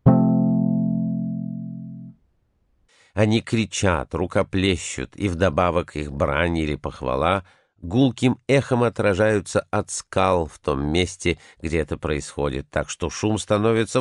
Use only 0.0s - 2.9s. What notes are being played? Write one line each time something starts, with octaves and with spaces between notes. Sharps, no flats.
C3 F3 A3 C4